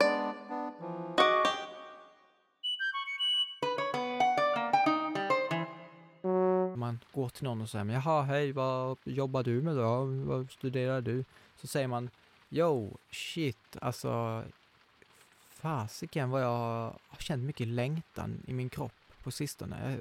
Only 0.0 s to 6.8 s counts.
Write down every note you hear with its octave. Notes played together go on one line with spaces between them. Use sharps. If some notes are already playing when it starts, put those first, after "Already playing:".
G#3 B3 D4 D5
B3 D4
E3 F3
F#4 G#4 D#5 F#5 C#6 D6
G4
F#7
G6
C#6
C#7
F#7
B4
C#5
B3
F#5
D5
A#3
G5
D#4
G3
C5
E3
F#3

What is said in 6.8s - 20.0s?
man går till någon och säger men jaha hej vad jobbar du med då? Vad studerar du? Så säger man yo shit alltså fasiken vad jag har känt mycket längtan i min kropp på sistone.